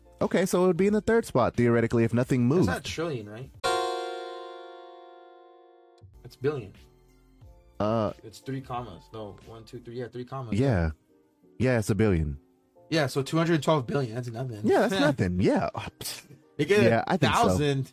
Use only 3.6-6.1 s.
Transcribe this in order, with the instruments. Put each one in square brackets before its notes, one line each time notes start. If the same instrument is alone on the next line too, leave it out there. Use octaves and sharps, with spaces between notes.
[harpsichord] F4 F#4 A#4 C5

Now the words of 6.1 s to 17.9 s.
It's billion. Uh, It's three commas. No, one, two, three. Yeah, three commas. yeah, yeah, it's a billion. Yeah, so two hundred twelve billion. That's nothing. Yeah, that's nothing. Yeah, They get Yeah, a I think so.